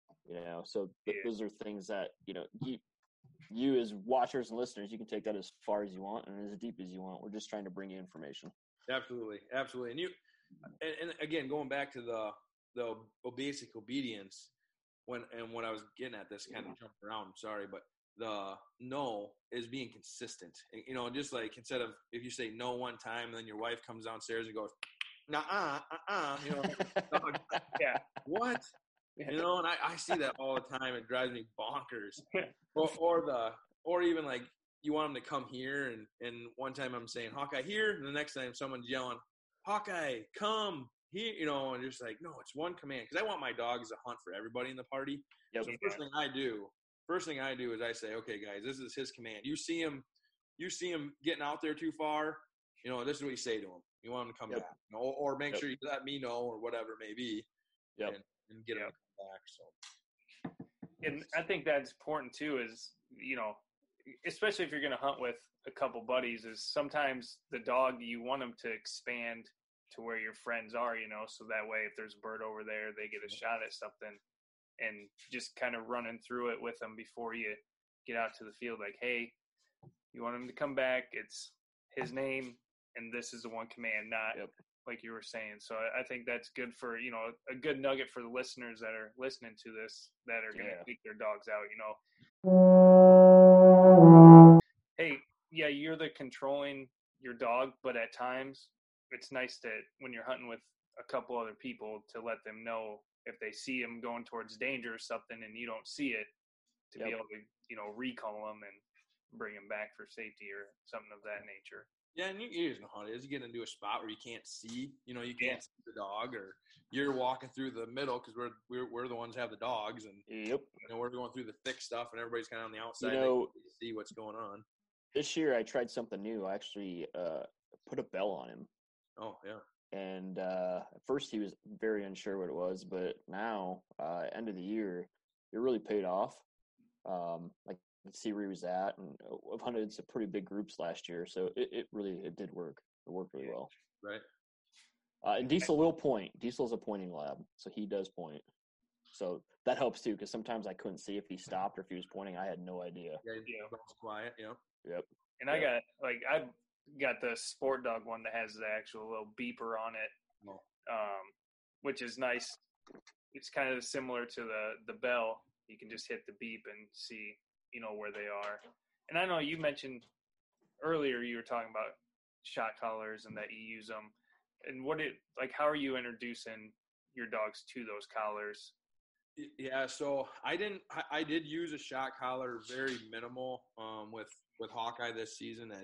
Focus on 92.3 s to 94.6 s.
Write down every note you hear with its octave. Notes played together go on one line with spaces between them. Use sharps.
F#3
E3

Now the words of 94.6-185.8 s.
hey yeah, you're the controlling your dog, but at times it's nice that when you're hunting with a couple other people to let them know if they see him going towards danger or something and you don't see it to yep. be able to you know recall them and bring them back for safety or something of that nature. Yeah, and you, you know how it is. You get into a spot where you can't see, you know, you can't yeah. see the dog, or you're walking through the middle because we're, we're we're the ones have the dogs, and yep, you know, we're going through the thick stuff, and everybody's kind of on the outside. You know, see what's going on this year I tried something new. I actually uh, put a bell on him. Oh yeah. And uh, at first he was very unsure what it was, but now uh, end of the year, it really paid off. Um, like see where he was at, and I've hunted some pretty big groups last year, so it, it really it did work. It worked really well. Right. Uh, and Diesel will point. Diesel's a pointing lab, so he does point. So that helps too, because sometimes I couldn't see if he stopped or if he was pointing. I had no idea. Yeah, yeah. quiet. Yeah. Yep. And I got like I got the sport dog one that has the actual little beeper on it, oh. um, which is nice. It's kind of similar to the the bell. You can just hit the beep and see you know where they are. And I know you mentioned earlier you were talking about shot collars and that you use them. And what it like? How are you introducing your dogs to those collars? Yeah, so I didn't. I, did use a shot collar, very minimal, um, with with Hawkeye this season at